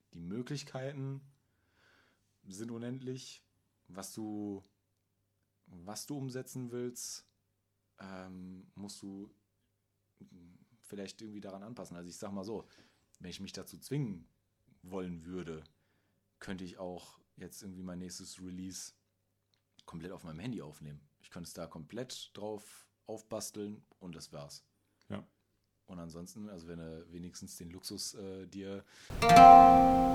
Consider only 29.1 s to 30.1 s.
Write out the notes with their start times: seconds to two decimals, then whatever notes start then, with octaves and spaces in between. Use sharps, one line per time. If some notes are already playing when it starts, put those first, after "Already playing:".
29.22 A#3
29.29 F3
29.36 C4